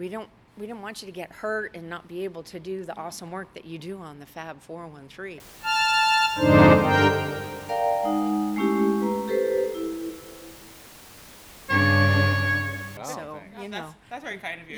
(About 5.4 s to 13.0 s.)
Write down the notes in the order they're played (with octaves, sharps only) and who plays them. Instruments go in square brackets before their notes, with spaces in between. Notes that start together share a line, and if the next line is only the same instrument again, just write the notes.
[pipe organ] A5 F6
F2 G#2 D3 D4 D#4 C5
G2 D3 A#4 G5
[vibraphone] A#4 D5 F5 G5 A#5
G#3 D#4 F#5
G#3 A3 C#4 E4 G4
B4 A#5
G4 A4 B4 C5
E4
[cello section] G2 C#3 D4 [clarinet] C#5